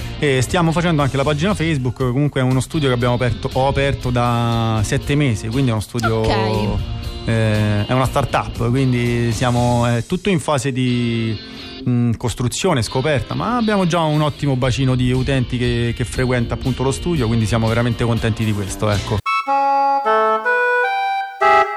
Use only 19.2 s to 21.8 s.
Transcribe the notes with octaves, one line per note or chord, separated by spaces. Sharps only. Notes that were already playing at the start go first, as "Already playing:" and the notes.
C#6 E6
C#4
A3 A4
B4
G5
G4 G#4 E5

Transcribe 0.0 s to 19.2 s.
e stiamo facendo anche la pagina Facebook, comunque è uno studio che abbiamo aperto, ho aperto da sette mesi, quindi è uno studio... Ok. eh, è una startup, quindi siamo è tutto in fase di mh, costruzione, scoperta, ma abbiamo già un ottimo bacino di utenti che, che frequenta appunto lo studio, quindi siamo veramente contenti di questo, ecco.